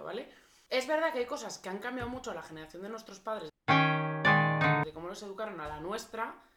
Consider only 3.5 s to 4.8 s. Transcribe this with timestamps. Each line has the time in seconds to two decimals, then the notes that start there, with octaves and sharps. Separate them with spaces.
3.68 D#3 C#4 G4 G5 G#5
4.25 A#2 D#3 G#3 D5
4.61 D3 D#4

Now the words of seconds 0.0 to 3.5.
¿vale? Es verdad que hay cosas que han cambiado mucho a la generación de nuestros padres,